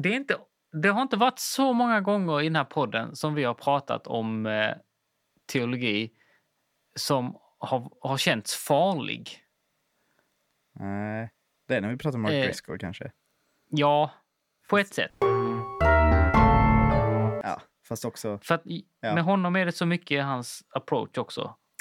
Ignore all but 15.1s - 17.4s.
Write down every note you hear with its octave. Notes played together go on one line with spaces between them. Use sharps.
A#2 G4 C#6
D#2 A#4 E5 F6
F#2 G5
D1 G#1 C#3 A3 A4 F5 C6 C#6
A2 G#4 D5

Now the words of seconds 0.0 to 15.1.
Det, är inte, det har inte varit så många gånger i den här podden som vi har pratat om eh, teologi som har, har känts farlig. Nej, det är när vi pratar om Mark Eh. Driscoll kanske. Ja, på ett sätt.